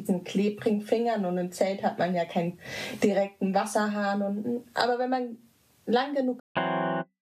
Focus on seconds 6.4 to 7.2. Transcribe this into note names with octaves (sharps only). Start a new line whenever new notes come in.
E3 F#3 C4